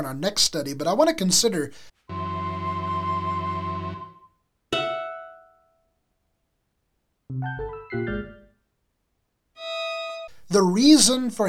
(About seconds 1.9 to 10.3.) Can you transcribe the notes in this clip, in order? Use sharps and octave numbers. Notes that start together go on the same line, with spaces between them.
F#2 E3 C6
E5 F#5
C3
F#5 A5 G6
G1 A4 A5
B5 E6
A#2 F4 G4 F#6 B6 C7
G1 G#3 D5 F6 G6 A6
E5 D#6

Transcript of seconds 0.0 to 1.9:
in our next study, but I want to consider